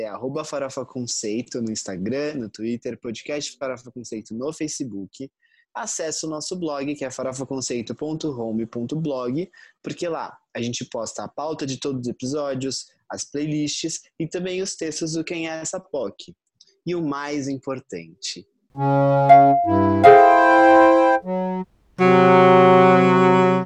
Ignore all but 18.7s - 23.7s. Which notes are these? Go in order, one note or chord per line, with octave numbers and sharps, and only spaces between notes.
C#3 C#4
F5
G2 E4
E4 G#4 A4 C5 F5 G5
F#3
C3 F#3